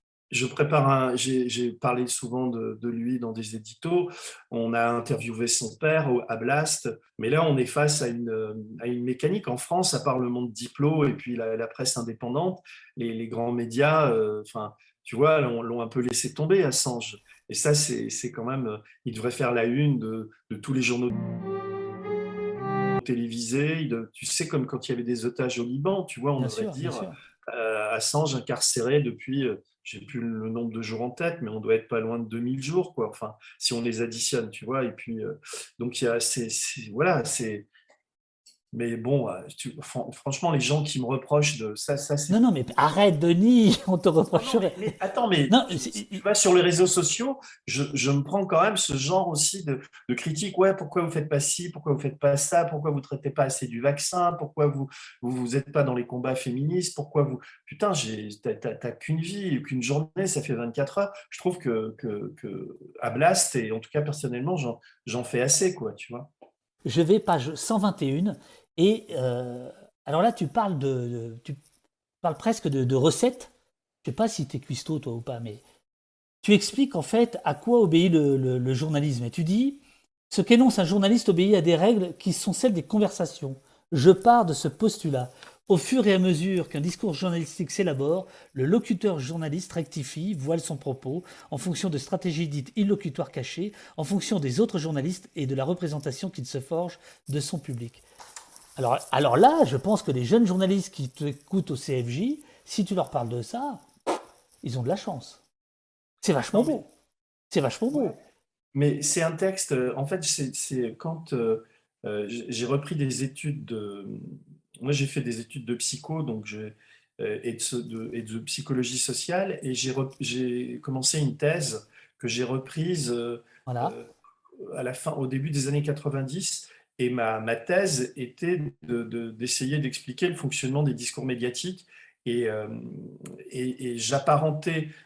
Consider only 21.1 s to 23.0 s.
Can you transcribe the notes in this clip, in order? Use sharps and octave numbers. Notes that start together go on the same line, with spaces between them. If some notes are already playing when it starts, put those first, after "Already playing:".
Already playing: A#2 F3 G#3
A2 F#3 G4
G#4
C3 D#3 G3 G4